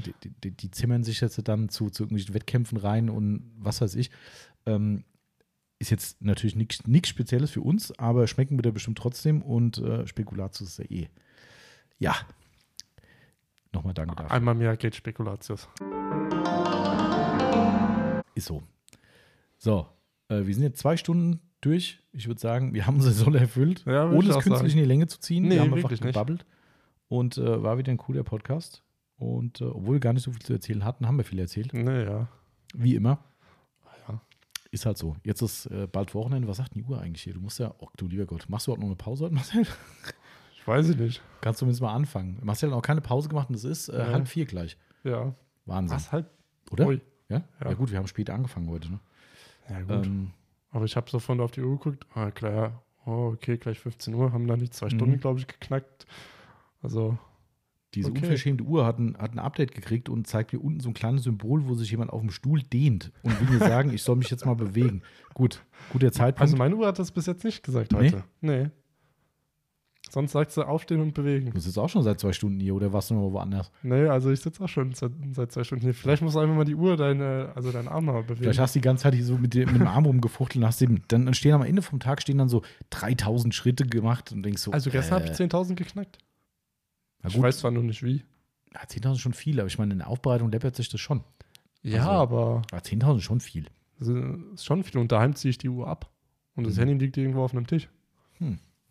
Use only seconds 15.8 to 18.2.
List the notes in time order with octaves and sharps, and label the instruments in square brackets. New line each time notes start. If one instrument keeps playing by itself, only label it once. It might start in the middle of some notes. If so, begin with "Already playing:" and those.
Already playing: [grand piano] G3 D4
A4
D#3
[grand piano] F3 [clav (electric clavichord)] D#4
[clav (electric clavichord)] F4
[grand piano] G2
[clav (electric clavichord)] D#4
[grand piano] A#3 [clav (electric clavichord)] D4
[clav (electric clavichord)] D4
[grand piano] A1
[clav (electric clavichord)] D#4
[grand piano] D3 [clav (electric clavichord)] F4
[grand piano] G2
[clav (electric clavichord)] C4
[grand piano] A3 [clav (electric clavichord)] A#3
[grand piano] A1
C4